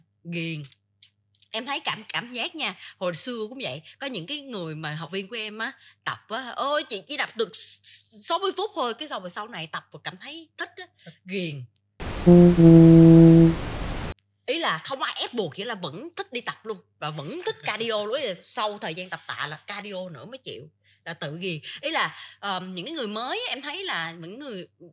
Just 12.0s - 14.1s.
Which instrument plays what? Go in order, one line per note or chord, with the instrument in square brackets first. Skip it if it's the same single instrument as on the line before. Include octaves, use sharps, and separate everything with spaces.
[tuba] F3
E3